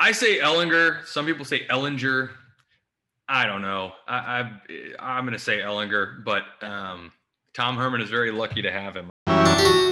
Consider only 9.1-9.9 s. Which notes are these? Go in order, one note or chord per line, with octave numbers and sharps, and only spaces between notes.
F#2 E3 G3 C#4 E4
D4
G4
F#4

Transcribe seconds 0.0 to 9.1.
I say Ehlinger. Some people say Ehlinger. I don't know. I, I am going to say Ehlinger, but um, Tom Herman is very lucky to have him.